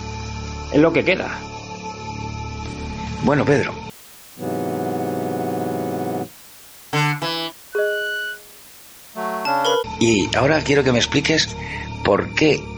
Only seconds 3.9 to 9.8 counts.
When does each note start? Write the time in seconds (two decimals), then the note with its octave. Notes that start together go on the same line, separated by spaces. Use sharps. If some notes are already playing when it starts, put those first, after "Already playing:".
4.38 G#2 C3 E3 F#3 B3
6.93 D3
7.22 E3
7.75 G#4 D#5 F#6
9.16 F#3 A3
9.45 C#3 C#4 D4 A5
9.65 A#4 B4 B5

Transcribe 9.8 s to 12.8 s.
y ahora quiero que me expliques por qué